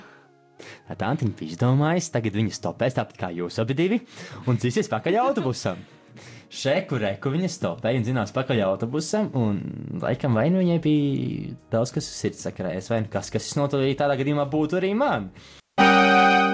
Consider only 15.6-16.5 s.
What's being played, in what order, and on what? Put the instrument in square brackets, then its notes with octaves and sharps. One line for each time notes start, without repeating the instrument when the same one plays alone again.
[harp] G3 C#4 A#4 [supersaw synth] F#5 G5 D#6